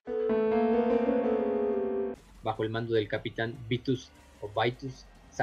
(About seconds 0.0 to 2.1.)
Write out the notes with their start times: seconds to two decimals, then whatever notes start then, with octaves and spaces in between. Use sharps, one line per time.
0.07 B3 A4
0.29 A3
0.52 A#3
0.73 B3 A#4
0.90 C4 A#4
1.06 C#4 B4
1.23 B3 A4
1.39 G#4
1.74 G4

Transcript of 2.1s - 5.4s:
bajo el mando del capitán Vitus o Vitus